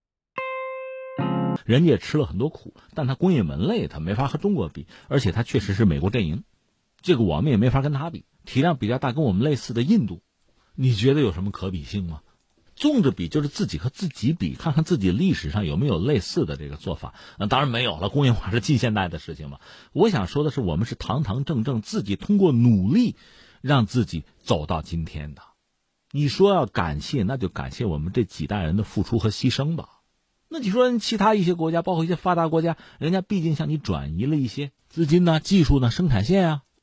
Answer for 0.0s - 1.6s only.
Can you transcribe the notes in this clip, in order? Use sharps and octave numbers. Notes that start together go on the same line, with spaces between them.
C5
C#3 F3 G#3 C4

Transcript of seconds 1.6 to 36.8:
人家也吃了很多苦，但他工业门类他没法和中国比，而且他确实是美国阵营，这个我们也没法跟他比。体量比较大，跟我们类似的印度。你觉得有什么可比性吗？纵着比就是自己和自己比，看看自己历史上有没有类似的这个做法。那当然没有了，工业化是近现代的事情嘛。我想说的是，我们是堂堂正正自己通过努力，让自己走到今天的。你说要感谢，那就感谢我们这几代人的付出和牺牲吧。那你说其他一些国家，包括一些发达国家，人家毕竟向你转移了一些资金呢、技术呢、生产线啊。